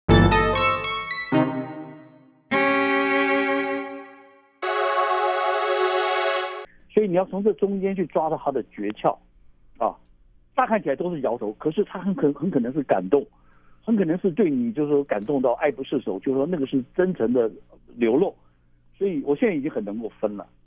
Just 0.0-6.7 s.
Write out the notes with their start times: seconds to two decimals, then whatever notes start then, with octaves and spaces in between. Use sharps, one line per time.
0.08 G1 A#2 E3 A4 A6
0.31 A4 D#5
0.53 C5 C#6 E6
0.84 C#6
1.11 B6
1.32 C3 D#3 D#4
2.51 C#4 G4
4.62 F#4 G#4 C#5 E5 F#5 C#6